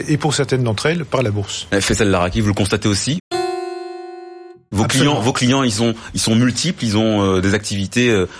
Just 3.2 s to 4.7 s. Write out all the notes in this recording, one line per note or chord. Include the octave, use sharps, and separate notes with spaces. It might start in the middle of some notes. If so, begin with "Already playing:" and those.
F4 F#4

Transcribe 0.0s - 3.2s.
et pour certaines d'entre elles par la bourse. Eh, Faisal Laraki, vous le constatez aussi.